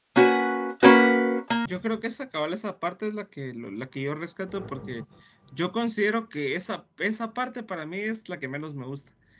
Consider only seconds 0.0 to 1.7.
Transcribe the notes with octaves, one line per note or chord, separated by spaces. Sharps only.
A#3 C#4 F#4 B4
A#3 C#4 F#4 B4
A#3